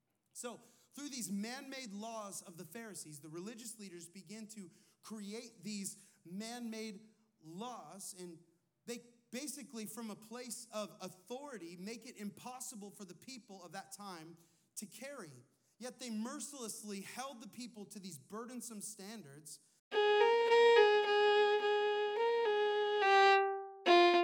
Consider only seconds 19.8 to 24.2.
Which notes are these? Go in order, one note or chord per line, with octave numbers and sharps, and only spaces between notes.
G#4
A#4
A#4
G#4
G#4
G#4
A#4
G#4
G4
F4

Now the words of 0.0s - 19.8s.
So, through these man made laws of the Pharisees, the religious leaders begin to create these man made laws, and they basically, from a place of authority, make it impossible for the people of that time to carry. Yet they mercilessly held the people to these burdensome standards